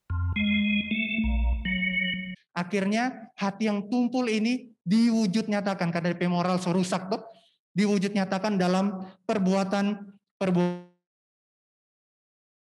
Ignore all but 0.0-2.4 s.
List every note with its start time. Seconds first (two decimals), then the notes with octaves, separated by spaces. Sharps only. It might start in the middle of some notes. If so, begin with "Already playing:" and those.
0.10 F2
0.36 G#3
0.91 A3
1.24 A#1
1.65 F#3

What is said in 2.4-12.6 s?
Akhirnya hati yang tumpul ini diwujud nyatakan karena DP moral so rusak tuh, diwujud nyatakan dalam perbuatan perbuatan